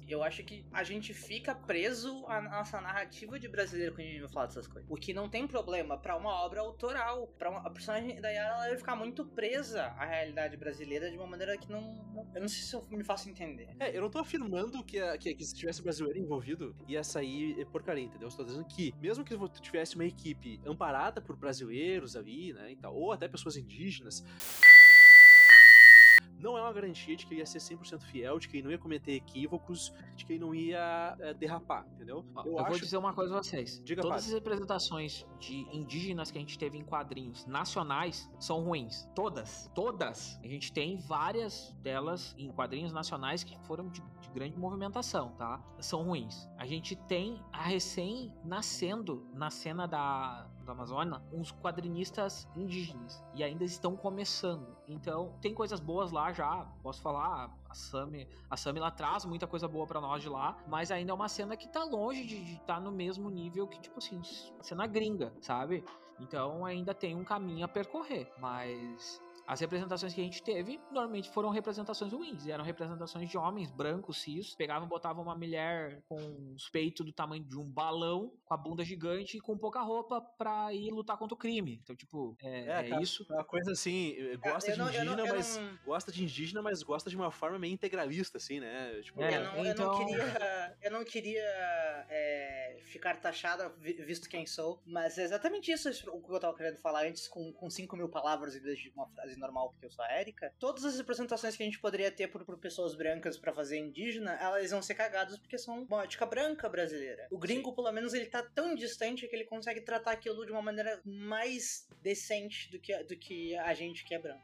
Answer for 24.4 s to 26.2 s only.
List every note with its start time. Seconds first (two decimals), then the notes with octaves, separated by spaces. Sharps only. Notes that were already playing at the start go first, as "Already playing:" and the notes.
24.63 B6
25.49 A#6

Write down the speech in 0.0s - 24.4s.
Eu acho que a gente fica preso à nossa narrativa de brasileiro quando a gente vai falar dessas coisas. O que não tem problema para uma obra autoral. Para a personagem da Yara ela vai ficar muito presa à realidade brasileira de uma maneira que não, não, Eu não sei se eu me faço entender. É, eu não tô afirmando que, a, que, que se tivesse brasileiro envolvido ia sair porcaria, entendeu? Estou dizendo que, mesmo que tu tivesse uma equipe amparada por brasileiros ali, né, e tal, ou até pessoas indígenas,